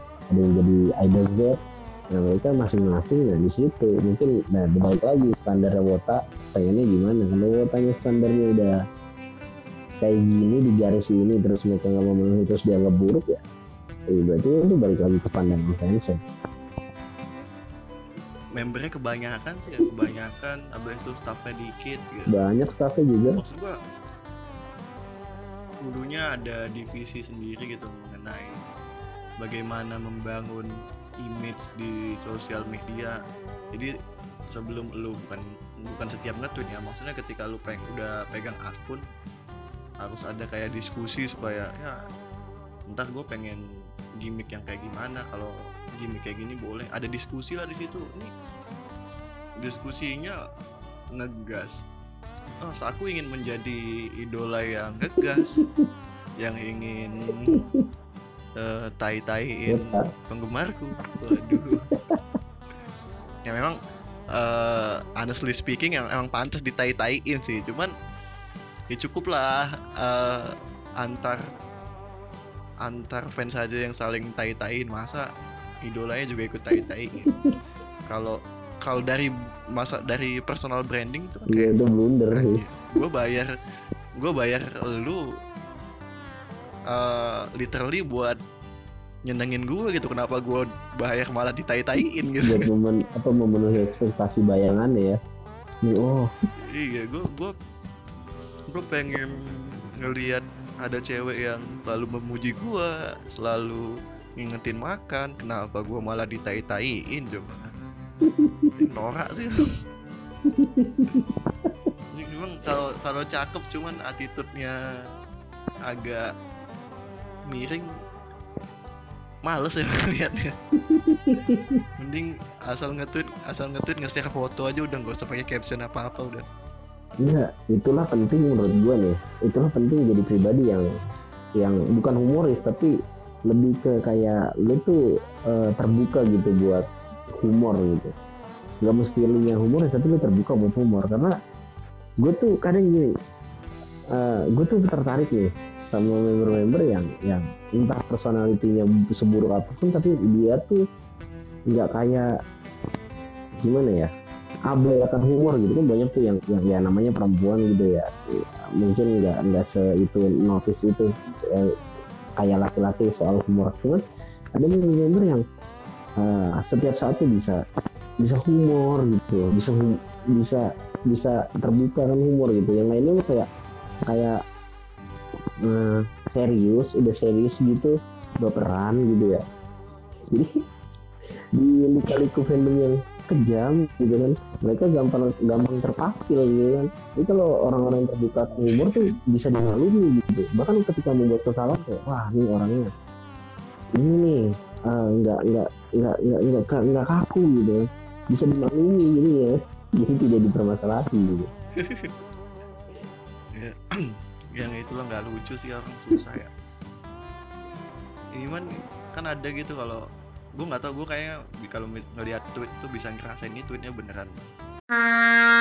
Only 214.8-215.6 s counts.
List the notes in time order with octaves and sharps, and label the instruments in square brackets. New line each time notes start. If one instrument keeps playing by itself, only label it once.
[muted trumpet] A#3